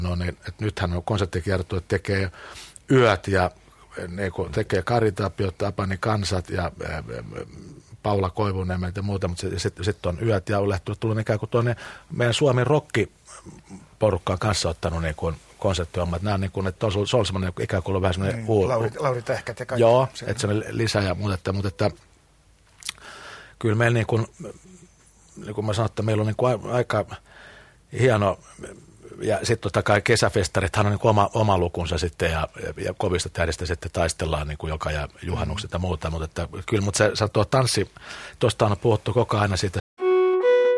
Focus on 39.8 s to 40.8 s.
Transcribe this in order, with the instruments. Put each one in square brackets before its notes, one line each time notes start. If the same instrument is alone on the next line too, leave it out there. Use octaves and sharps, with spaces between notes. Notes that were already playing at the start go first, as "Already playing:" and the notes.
[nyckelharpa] F#4
B4